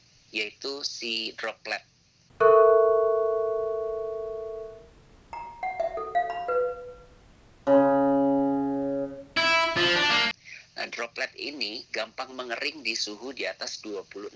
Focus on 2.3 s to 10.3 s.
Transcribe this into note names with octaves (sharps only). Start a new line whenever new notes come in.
A4 A#4 E5 C#6 F#6
A#5
F#5
E5
A4
F5
B5
B4
C#3
E4
F3
D4
A#3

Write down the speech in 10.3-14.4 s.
Nah, droplet ini gampang mengering di suhu di atas 26.